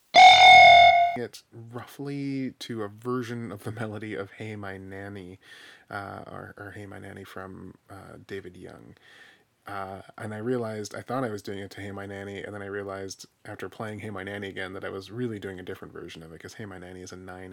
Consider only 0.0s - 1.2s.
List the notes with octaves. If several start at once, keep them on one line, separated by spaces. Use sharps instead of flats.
F5 F#5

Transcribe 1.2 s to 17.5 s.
it roughly to a version of the melody of "Hey My Nanny," uh, or, or, "Hey My Nanny" from uh, David Young. Uh, and I realized I thought I was doing it to "Hey My Nanny," and then I realized after playing "Hey My Nanny" again that I was really doing a different version of it because "Hey My Nanny" is a nine